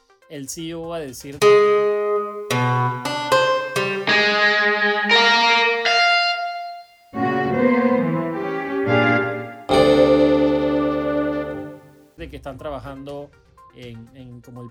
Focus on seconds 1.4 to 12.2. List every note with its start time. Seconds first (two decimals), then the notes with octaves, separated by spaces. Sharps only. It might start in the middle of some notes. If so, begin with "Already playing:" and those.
1.42 G#3
2.51 B2
3.05 D4
3.32 C5
3.76 G3
4.09 G#3
5.11 A#4 F5
5.86 F5
7.16 A#2 C#3 F#4
7.55 A#3 B3 C5
7.96 E3
8.33 C#4 G4
8.86 A#2 D4 G4 G#4 F5
9.69 D2 C3 D4 D5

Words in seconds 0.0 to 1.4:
el CEO a decir